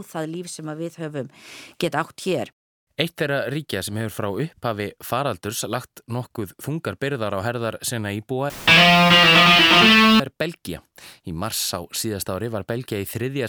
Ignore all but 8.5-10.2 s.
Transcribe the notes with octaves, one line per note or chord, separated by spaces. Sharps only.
E3
F3
F3
E3
F3
F3
E3
F3
A3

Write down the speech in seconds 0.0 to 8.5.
það líf sem við höfum geta átt hér. Eitt þeirra ríkja sem hefur frá upphafi faraldurs lagt nokkuð þungar byrðar á herðar sinna íbúa